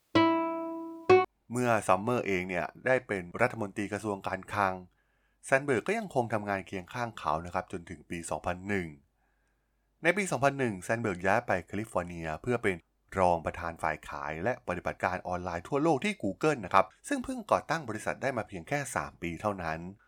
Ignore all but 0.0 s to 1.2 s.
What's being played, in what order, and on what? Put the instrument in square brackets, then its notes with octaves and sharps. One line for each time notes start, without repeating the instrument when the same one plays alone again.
[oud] E4
F#4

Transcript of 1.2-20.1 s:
เมื่อซัมเมอร์เองเนี่ยได้เป็นรัฐมนตรีกระทรวงการคลังแซนเบิร์กก็ยังคงทำงานเคียงข้างเขานะครับจนถึงปี 2001 ในปี 2001 แซนเบิร์กย้ายไปแคลิฟอร์เนีย เพื่อเป็น รองประธานฝ่ายขายและปฏิบัติการออนไลน์ทั่วโลกที่ Google นะครับ ซึ่งเพิ่งก่อตั้งบริษัทได้มาเพียงแค่ 3 ปีเท่านั้น